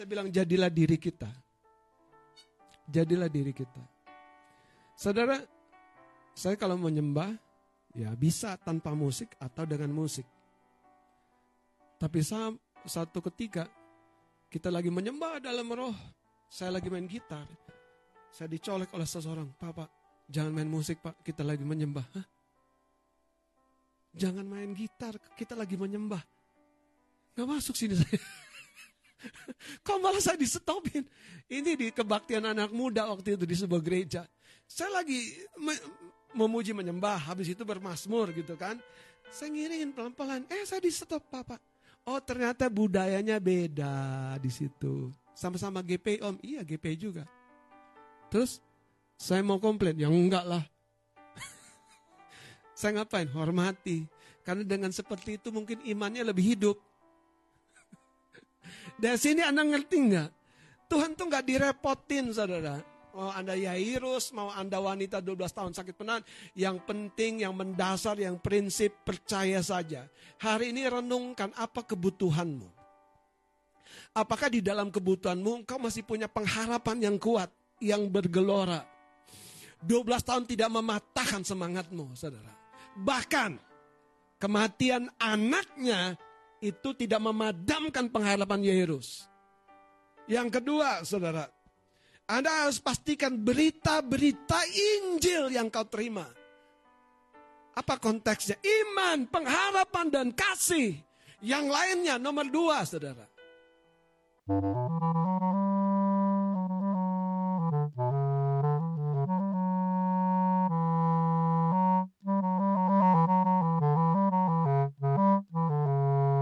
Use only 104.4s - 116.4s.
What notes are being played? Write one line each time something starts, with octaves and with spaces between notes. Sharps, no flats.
G2
G2
B2
E3
E3
E3
F#3
F#3
G3
F#3
F#3
G3
F#3
E3
D3
B2
C#3
D3
E3
D3
C#3
F#3
G3
F#3
E3
F#3
G3
F#3
G3
F#3
G3
F#3
E3
F#3
F#3
E3
D3
E3
G3
F#3
E3
C#3
C#3
G3
E3
D3
C#3